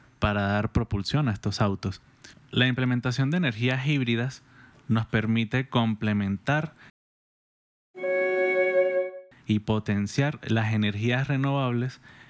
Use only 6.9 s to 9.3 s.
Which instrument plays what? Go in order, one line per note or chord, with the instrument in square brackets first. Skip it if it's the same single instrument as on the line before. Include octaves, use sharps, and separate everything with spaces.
[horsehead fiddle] F#4 C#5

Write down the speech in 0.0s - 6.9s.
para dar propulsión a estos autos. La implementación de energías híbridas nos permite complementar